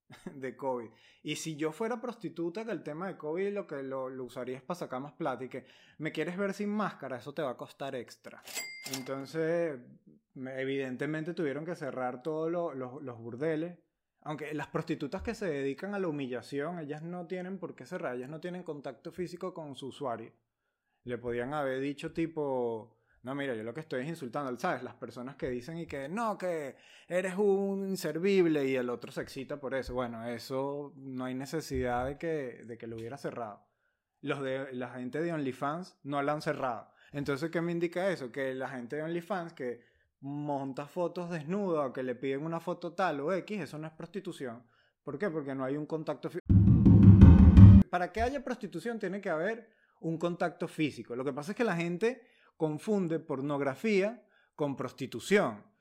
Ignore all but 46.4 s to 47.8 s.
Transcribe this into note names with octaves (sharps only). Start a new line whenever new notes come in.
G2
A#2
G#2
G2
F2
F2
G2